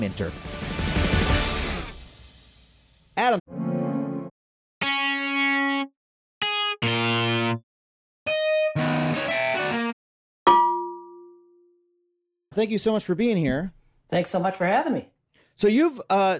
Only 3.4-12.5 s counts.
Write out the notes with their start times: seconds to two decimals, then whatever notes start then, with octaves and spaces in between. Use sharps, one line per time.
3.51 D3 F3 A3 A#3 C4 C#4
4.83 C#4
6.43 G#4
6.83 A#2 F4
8.27 D#5
8.76 D#3 B3
9.14 D#4 C#5
9.28 E5 G5
9.55 F#4 D5
9.71 A#3
10.47 F4 D6